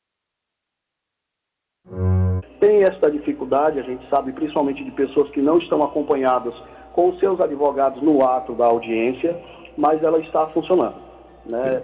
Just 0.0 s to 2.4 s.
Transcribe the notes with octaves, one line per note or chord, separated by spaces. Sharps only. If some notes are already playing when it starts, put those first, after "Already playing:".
F#2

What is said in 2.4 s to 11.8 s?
tem esta dificuldade, a gente sabe, principalmente de pessoas que não estão acompanhadas com seus advogados no ato da audiência, mas ela está funcionando. Está né?